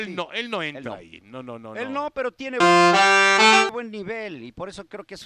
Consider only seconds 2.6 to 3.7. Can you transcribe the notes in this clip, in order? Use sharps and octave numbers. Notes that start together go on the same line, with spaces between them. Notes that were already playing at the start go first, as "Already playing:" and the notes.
Already playing: F3 F4
G3 G4
A3 A4
G4